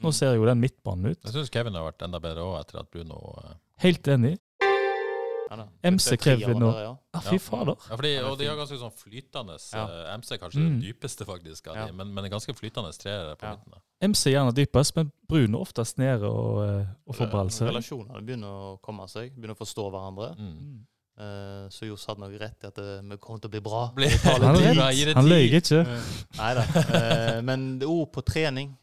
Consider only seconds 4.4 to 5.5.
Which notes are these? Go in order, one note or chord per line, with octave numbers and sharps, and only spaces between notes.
G4 A4 A#4 C5 A6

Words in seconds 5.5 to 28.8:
Ja. MC Kevin og- ja. Ah, fy fader. Ja, fordi, og de har ganske sånn flytende Ja. eh, MC, kanskje Mm. det dypeste faktisk av Ja. de, men, men ganske flytende treere på Ja. midten. da. MC er gjerne dypest, men Bruno oftest nede og, eh, og får ball. Relasjonene begynner å komme seg, begynner å forstå hverandre. Mm. Uh, så Johs hadde nok rett i at vi kommer til å bli bra. Han, han løy ikke. Nei da. Uh, men det er ord på trening.